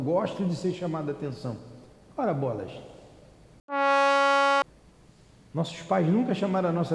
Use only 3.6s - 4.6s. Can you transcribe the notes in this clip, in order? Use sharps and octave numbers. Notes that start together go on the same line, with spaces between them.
C#4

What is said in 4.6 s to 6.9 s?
Nossos pais nunca chamaram a nossa